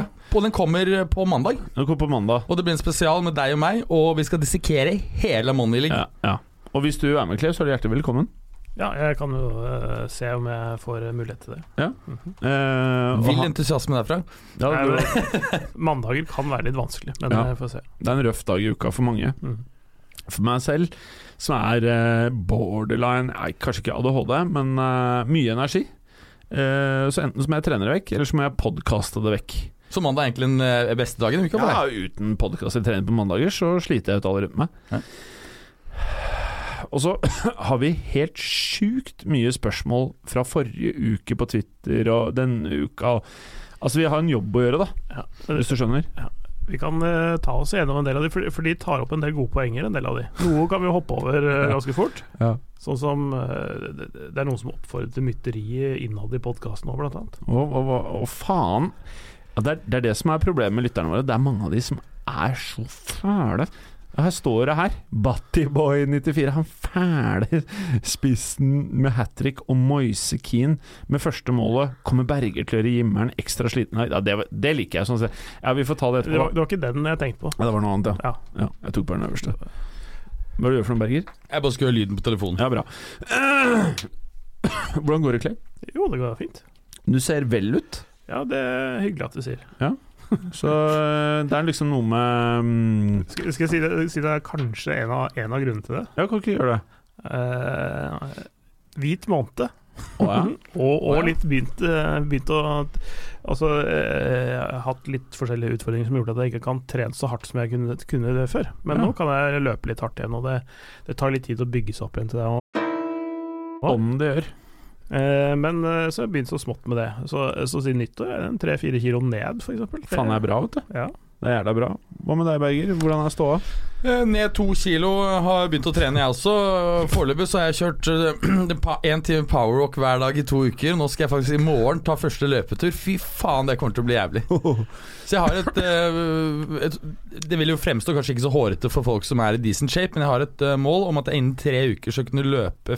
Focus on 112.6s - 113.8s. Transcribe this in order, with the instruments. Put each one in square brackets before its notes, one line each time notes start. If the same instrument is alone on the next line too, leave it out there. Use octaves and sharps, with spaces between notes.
[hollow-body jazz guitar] D#4 E4 A#4 C5 D5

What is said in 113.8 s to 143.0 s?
Om det gjør. Eh, men eh, så har jeg begynt så smått med det. Så, så siden nyttår er det tre-fire kilo ned, f.eks. Faen er bra, vet du. Ja. Det er jævla bra. Hva med deg, Berger? Hvordan er ståa? Eh, Ned to kilo, har begynt å trene jeg også. Foreløpig så har jeg kjørt én time powerwalk hver dag i to uker. Nå skal jeg faktisk i morgen ta første løpetur. Fy faen, det kommer til å bli jævlig. Så jeg har et, eh, et Det vil jo fremstå kanskje ikke så hårete for folk som er i decent shape, men jeg har et eh, mål om at jeg innen tre uker skal kunne løpe